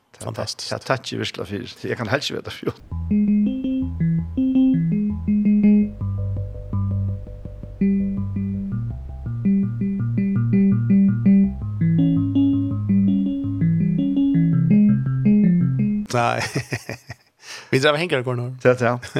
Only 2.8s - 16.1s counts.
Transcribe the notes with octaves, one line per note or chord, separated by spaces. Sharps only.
E2
G#3
G#3
C4
C4
E2
E3
E2
C4
C4
E3
G#3
E2
G#3
G#3
G#3
G1
G2
G1
G1
G1
G2
G1
G1
G1
G1
G1
G3
G1
G2
G3
G1
A#2
C2
C2
A#2
G3
A#2
G3
A#2
G3
A#2
G3
A#2
G3
A#2
G3
C2
G#2
E3
C#4
G#2
C#4
G#2
G#2
G3
C#4
C#4
G#2
E3
G3
C#4
C#4
E3
C3
G#3
C3
C3
G#3
F3
C3
G#3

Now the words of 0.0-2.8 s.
Fantastiskt. Jag tackar ju visst för. Jag kan helst veta för.